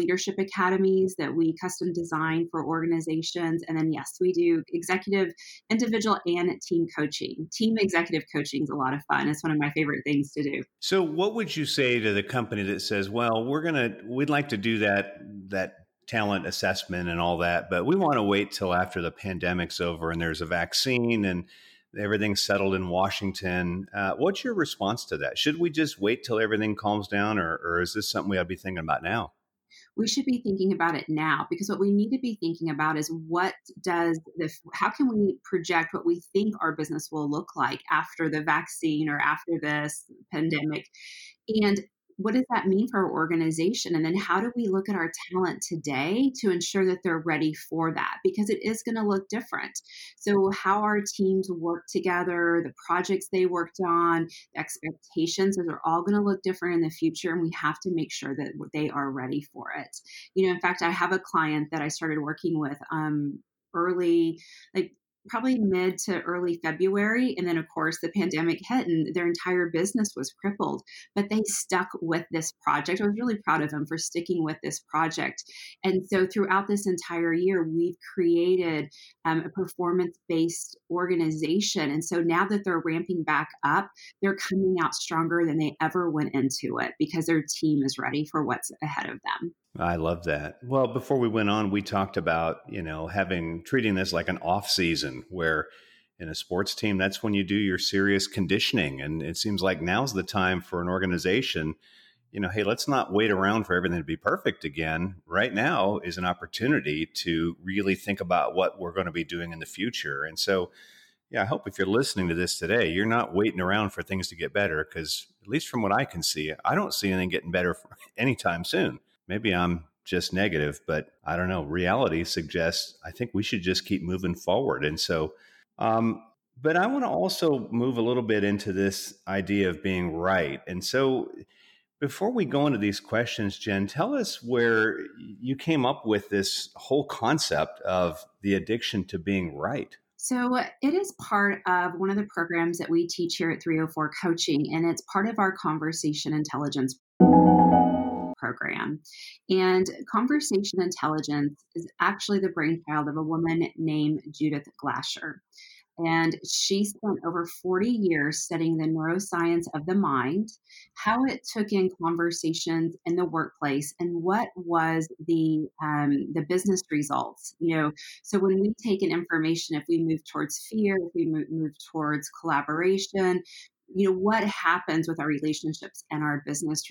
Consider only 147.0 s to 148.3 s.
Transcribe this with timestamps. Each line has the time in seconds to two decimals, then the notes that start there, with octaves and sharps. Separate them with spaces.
147.20 F2 F3 B3 D#4 F#5
147.33 G#5
147.46 F#5
147.59 G#5
147.72 D#5 F#5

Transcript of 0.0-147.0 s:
leadership academies that we custom design for organizations. And then, yes, we do executive, individual, and team coaching. Team executive coaching is a lot of fun. It's one of my favorite things to do. So, what would you say to the company that says, well, we're going to, we'd like to do that, that talent assessment and all that, but we want to wait till after the pandemic's over and there's a vaccine and everything's settled in Washington. Uh, what's your response to that? Should we just wait till everything calms down, or, or is this something we ought to be thinking about now? we should be thinking about it now because what we need to be thinking about is what does the how can we project what we think our business will look like after the vaccine or after this pandemic and what does that mean for our organization? And then how do we look at our talent today to ensure that they're ready for that? Because it is going to look different. So, how our teams work together, the projects they worked on, expectations, those are all going to look different in the future. And we have to make sure that they are ready for it. You know, in fact, I have a client that I started working with um, early, like probably mid to early February. And then, of course, the pandemic hit and their entire business was crippled. But they stuck with this project. I was really proud of them for sticking with this project. And so, throughout this entire year, we've created um, a performance based organization. And so, now that they're ramping back up, they're coming out stronger than they ever went into it because their team is ready for what's ahead of them. I love that. Well, before we went on, we talked about, you know, having treating this like an off season where in a sports team, that's when you do your serious conditioning. And it seems like now's the time for an organization, you know, hey, let's not wait around for everything to be perfect again. Right now is an opportunity to really think about what we're going to be doing in the future. And so, yeah, I hope if you're listening to this today, you're not waiting around for things to get better because, at least from what I can see, I don't see anything getting better anytime soon maybe I'm just negative, but I don't know. Reality suggests I think we should just keep moving forward. And so, um, but I want to also move a little bit into this idea of being right. And so, before we go into these questions, Jen, tell us where you came up with this whole concept of the addiction to being right. So, it is part of one of the programs that we teach here at 304 Coaching, and it's part of our Conversation Intelligence